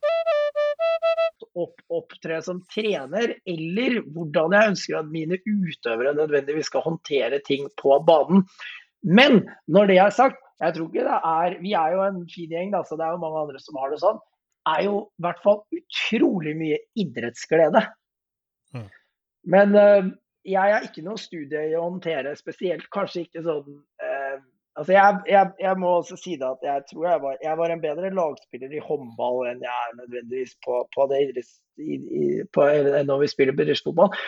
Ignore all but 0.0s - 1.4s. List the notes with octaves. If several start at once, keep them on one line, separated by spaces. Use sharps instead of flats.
D5
E5
E5
D5
D5
E5
E5
E5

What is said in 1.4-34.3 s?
opp, opptre som trener, eller hvordan jeg ønsker at mine utøvere nødvendigvis skal håndtere ting på banen. Men når det er sagt, jeg tror ikke det er Vi er jo en fin gjeng, da, så det er jo mange andre som har det sånn. er jo i hvert fall utrolig mye idrettsglede. Mm. Men uh, jeg har ikke noe studie i å håndtere spesielt, kanskje ikke sånn Altså jeg, jeg, jeg, må også si det at jeg tror jeg var, jeg var, en bedre lagspiller i håndball enn jeg er nødvendigvis på, på det i, i, på, når vi spiller bedriftsfotball.